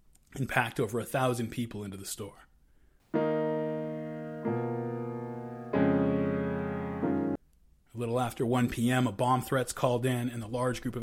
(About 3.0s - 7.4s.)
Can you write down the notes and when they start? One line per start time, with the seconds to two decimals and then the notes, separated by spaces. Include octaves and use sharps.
3.14 D#3 A#3 D#4
4.43 B2 A#3 F4
5.73 F2 C#3 G#3 C#4
7.02 F#2 D#3 G#3 C#4 F4